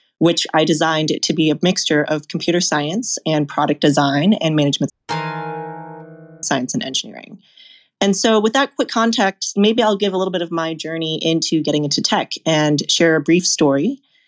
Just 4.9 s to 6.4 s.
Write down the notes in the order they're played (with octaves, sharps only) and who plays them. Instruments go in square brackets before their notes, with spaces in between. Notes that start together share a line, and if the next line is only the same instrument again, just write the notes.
[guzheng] D#3 E3 C5 [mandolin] A#4 G#5 A5